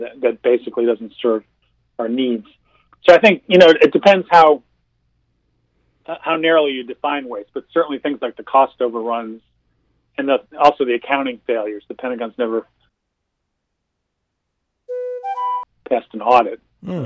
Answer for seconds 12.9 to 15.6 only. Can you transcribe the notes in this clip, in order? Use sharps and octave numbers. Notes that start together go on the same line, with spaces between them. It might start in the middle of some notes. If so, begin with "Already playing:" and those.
B4
G5
B5